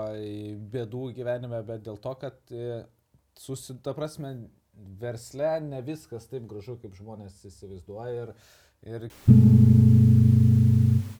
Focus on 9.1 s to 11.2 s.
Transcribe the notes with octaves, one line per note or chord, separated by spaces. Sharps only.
G2 B2 G#3 A3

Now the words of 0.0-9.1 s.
e, bėdų gyvenime, bet dėl to, kad susita prasme versle ne viskas taip gražu, kaip žmonės įsivaizduoja. Ir, ir